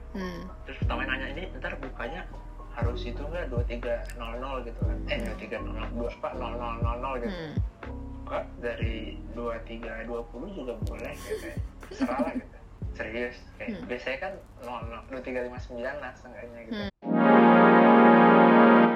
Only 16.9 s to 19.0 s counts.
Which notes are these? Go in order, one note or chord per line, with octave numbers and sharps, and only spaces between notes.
F3 G3 G#3 A#3 C#4 D#4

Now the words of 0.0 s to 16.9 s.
Hmm. terus pertama nanya ini ntar bukanya harus itu enggak? 2300 gitu kan. Eh 2300 dua apa 0000 gitu. Hmm. Kok dari 2320 juga boleh gitu ya. Terserah lah gitu. Serius. Kayak Hmm. biasanya kan 00 2359 lah seenggaknya gitu kan.